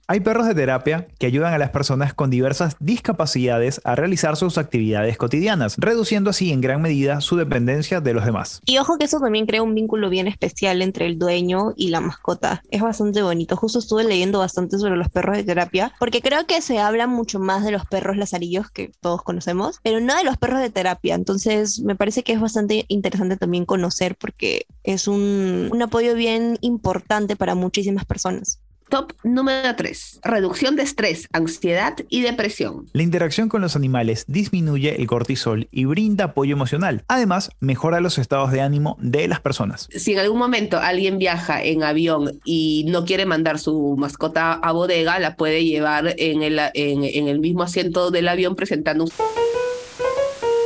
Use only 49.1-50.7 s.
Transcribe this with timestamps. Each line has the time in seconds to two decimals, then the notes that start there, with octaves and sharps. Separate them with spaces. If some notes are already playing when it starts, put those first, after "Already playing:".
49.19 A4
49.36 A#4
49.54 B4
49.99 B4
50.04 C5
50.17 C#5
50.42 A#4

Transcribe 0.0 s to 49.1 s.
Hay perros de terapia que ayudan a las personas con diversas discapacidades a realizar sus actividades cotidianas, reduciendo así en gran medida su dependencia de los demás. Y ojo que eso también crea un vínculo bien especial entre el dueño y la mascota. Es bastante bonito. Justo estuve leyendo bastante sobre los perros de terapia, porque creo que se habla mucho más de los perros lazarillos que todos conocemos, pero no de los perros de terapia. Entonces me parece que es bastante interesante también conocer porque es un, un apoyo bien importante para muchísimas personas. Top número 3. Reducción de estrés, ansiedad y depresión. La interacción con los animales disminuye el cortisol y brinda apoyo emocional. Además, mejora los estados de ánimo de las personas. Si en algún momento alguien viaja en avión y no quiere mandar su mascota a bodega, la puede llevar en el, en, en el mismo asiento del avión presentando un